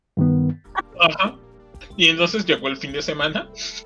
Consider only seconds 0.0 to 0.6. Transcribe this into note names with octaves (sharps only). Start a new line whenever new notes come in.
G2 D#3 B3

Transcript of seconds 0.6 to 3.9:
Ajá. Y entonces llegó el fin de semana.